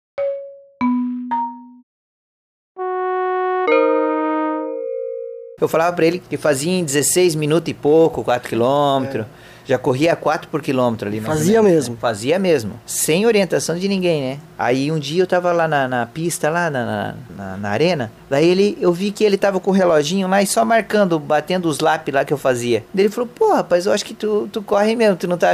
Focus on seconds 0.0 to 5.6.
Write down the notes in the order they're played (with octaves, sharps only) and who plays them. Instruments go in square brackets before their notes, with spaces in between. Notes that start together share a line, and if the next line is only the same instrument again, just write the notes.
[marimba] C#5
B3
A#5
[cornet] F#4
[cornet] D#4 [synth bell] A#4 C5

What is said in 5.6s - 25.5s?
Eu falava pra ele que fazia em 16 minutos e pouco, 4km. Já corria 4 por quilômetro ali. Fazia menos. mesmo. Fazia mesmo. Sem orientação de ninguém, né? Aí um dia eu tava lá na, na pista, lá na, na, na- na arena. Daí ele, eu vi que ele tava com o reloginho lá e só marcando, batendo os lápis lá que eu fazia. Daí ele falou, pô, rapaz, eu acho que tu, tu corre mesmo, tu não tá